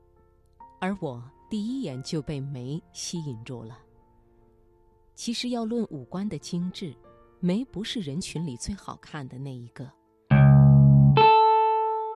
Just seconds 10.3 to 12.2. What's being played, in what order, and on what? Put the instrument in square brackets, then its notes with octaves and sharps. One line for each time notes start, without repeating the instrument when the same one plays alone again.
[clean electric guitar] C#2
A4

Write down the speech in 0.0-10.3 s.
而我第一眼就被梅吸引住了。其实要论五官的精致，梅不是人群里最好看的那一个，